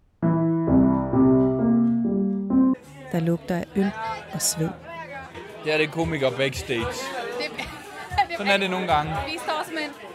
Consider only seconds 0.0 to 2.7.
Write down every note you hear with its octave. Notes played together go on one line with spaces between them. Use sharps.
E3
C2
C3
A#3
G3
C4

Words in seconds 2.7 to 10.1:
Der lugter af øl og sved. det er det komiker backstage. Sådan er det nogle gange. Vi står simpelthen...